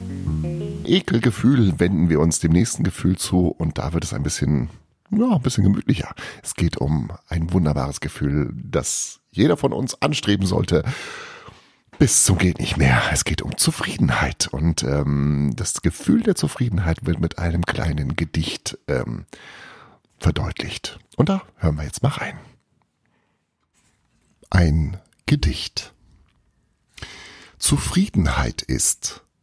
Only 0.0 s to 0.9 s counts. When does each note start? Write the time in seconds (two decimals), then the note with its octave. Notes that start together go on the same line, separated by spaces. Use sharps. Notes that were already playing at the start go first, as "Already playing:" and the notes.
Already playing: F#2 F#3 A#3
0.10 C#3
0.27 D#2
0.44 F3
0.61 G#3